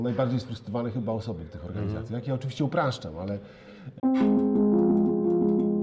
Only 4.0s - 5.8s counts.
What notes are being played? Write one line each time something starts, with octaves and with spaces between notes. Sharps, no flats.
C4
G#3
G#3
G#3
F3
G#3
G#3
F3
G#3
G#3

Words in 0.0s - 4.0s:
najbardziej sfrustrowane chyba osoby w tych organizacjach. Mhm. Ja oczywiście upraszczam, ale